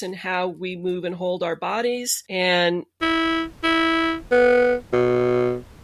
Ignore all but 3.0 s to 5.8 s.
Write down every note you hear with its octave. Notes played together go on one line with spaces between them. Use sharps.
E4
E4
B3
B2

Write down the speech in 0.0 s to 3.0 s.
in how we move and hold our bodies. And